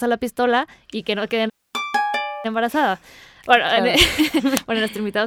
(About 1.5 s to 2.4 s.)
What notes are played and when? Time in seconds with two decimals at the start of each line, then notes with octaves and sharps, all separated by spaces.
1.75 D6
1.94 G#5
2.14 D5